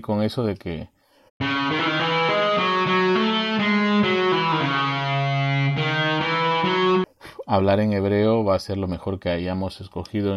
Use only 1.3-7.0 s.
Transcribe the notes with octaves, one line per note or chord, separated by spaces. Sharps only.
C#3
D#3
E3
D#3
E3
G#3
F#3
F#3
A3
G#3
F#3
E3
D#3
C#3
D#3
E3
F#3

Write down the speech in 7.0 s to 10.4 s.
hablar en hebreo va a ser lo mejor que hayamos escogido